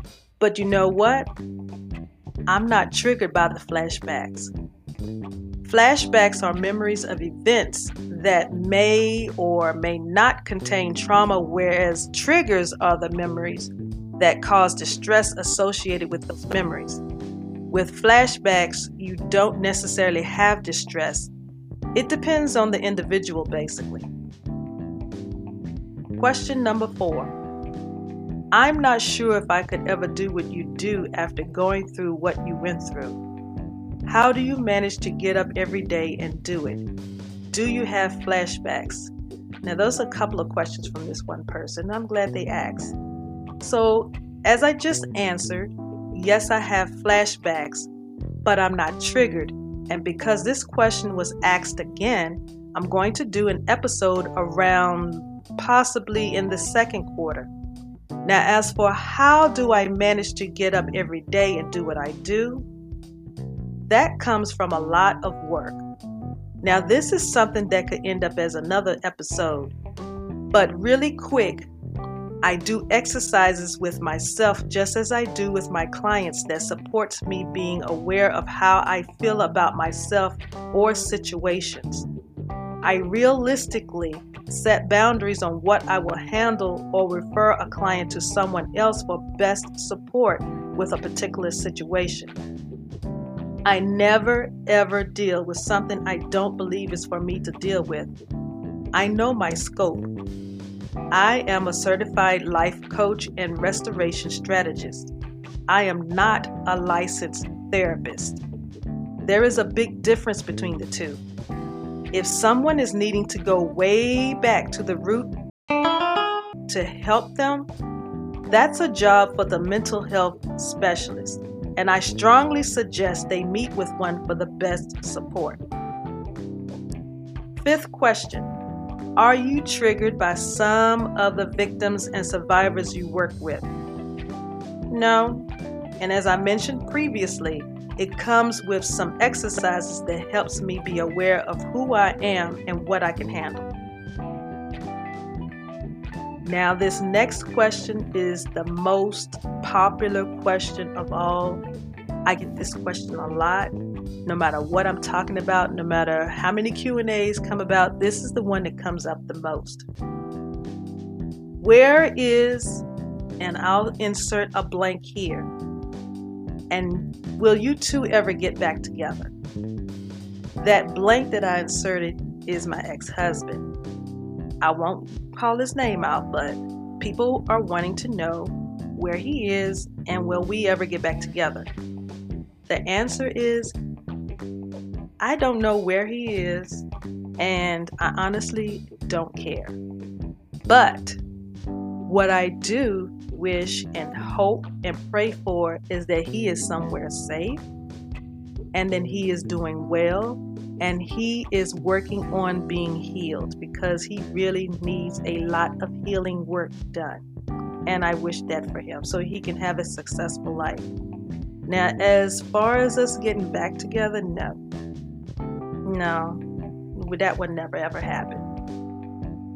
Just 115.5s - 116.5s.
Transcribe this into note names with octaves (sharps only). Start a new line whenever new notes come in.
D4
E4
F4
G#4